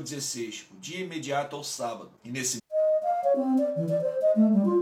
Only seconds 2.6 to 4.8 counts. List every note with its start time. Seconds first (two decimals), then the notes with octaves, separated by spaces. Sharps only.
2.72 D#5
3.03 F5
3.24 C#5
3.36 C4
3.58 D5
3.76 E3
3.89 D5
4.01 C5
4.22 D#5
4.36 A3
4.53 G3
4.65 F4